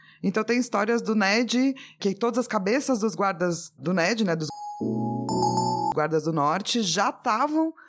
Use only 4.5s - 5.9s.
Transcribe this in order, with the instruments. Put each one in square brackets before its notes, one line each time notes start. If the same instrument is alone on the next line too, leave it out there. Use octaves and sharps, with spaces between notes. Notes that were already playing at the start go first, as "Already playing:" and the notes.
Already playing: [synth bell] G#5
[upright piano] B2 A3 C#4 E4
[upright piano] B2 F#3 B3 E4 [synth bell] A5
[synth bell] G#5
A5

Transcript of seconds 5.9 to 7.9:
guardas do norte, já estavam